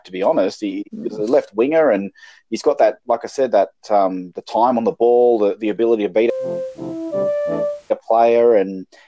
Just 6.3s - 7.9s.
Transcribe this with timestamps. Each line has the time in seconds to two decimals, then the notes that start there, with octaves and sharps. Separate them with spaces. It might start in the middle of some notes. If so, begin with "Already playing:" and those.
Already playing: C5
6.42 C3 F3 A3 C4
6.76 D2 C3 F3 E4
7.11 D2 C3 G3 D5
7.46 E2 E3 A3 D4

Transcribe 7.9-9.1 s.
a player, and